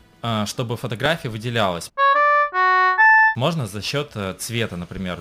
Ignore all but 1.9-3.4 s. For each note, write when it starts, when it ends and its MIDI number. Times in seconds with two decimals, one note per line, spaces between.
1.98 2.14 73
2.15 2.43 74
2.54 2.91 66
2.99 3.28 81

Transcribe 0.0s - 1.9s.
а, чтобы фотография выделялась.